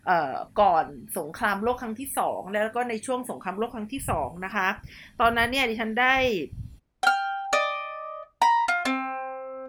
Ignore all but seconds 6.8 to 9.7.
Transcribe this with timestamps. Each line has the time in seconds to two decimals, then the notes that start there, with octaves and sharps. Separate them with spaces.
7.03 G5 F6
7.53 D5 D#5
8.42 A#5 B5
8.68 F4
8.85 C4